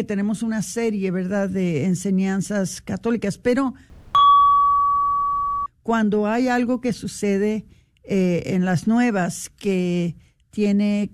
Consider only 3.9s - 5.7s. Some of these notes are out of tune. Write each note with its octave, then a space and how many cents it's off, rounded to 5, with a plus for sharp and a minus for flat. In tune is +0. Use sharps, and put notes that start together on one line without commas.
C#6 +45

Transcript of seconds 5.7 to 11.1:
cuando hay algo que sucede eh, en las nuevas que tiene